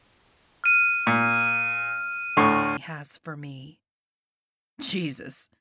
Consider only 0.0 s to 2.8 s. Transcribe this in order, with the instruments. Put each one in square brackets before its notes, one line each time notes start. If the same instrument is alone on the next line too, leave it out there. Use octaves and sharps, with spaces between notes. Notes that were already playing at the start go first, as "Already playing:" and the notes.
[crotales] F6 D#7
[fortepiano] A#2
D2 A2 C#6